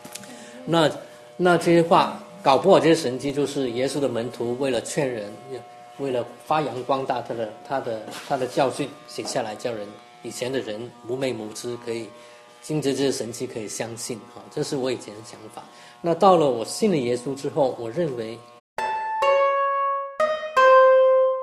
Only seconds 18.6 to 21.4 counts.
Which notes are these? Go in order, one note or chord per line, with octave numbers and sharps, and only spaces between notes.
A5
C#5
D#5
C5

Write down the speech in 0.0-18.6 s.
那那这些话。搞不好这些神迹就是耶稣的门徒为了劝人，为了发扬光大他的他的他的教训写下来，叫人以前的人无昧无知可以，经着这些神迹可以相信啊，这是我以前的想法。那到了我信了耶稣之后，我认为